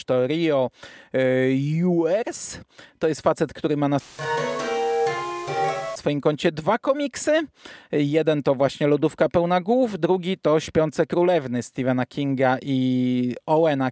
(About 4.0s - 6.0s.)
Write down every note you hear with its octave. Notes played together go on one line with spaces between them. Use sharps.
D#3 F#5 A#5
A3 B3 C#5
A#3 E4 A#4 G5
F4 G#4
D#3 C#4 G4
C#5 E5